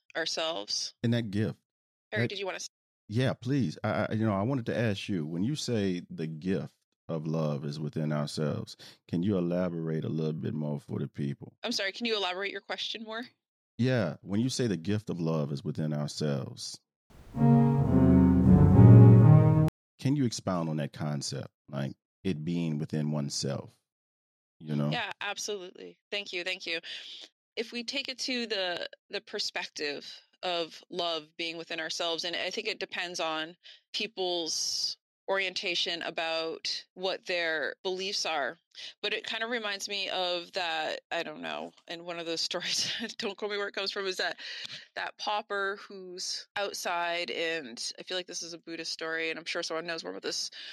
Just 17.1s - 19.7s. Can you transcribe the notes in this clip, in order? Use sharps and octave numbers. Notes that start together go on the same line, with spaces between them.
C#3 A#3
E2 C3 F#3
F1 C#2 F#2 D3 F#3
G1 A#2 F#3 G#3 C#4
D#3